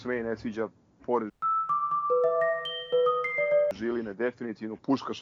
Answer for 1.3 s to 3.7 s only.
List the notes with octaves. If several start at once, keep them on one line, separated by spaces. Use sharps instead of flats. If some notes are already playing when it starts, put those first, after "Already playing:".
E6
D6
D6
B4
E5
A#6
G7
B4
D#6
C7
D5
D5